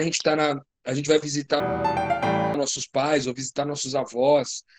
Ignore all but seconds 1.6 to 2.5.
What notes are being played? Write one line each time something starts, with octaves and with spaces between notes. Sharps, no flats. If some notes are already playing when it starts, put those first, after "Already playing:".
Already playing: F1 E2 B2 G3
A5
G5
F5
A1 A2 E3 G3 G5